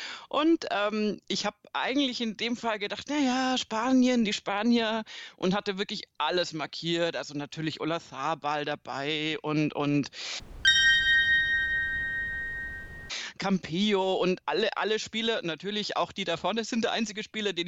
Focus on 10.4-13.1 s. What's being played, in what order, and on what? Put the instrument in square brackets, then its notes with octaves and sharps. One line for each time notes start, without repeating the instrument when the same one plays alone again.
[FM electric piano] G6 A#6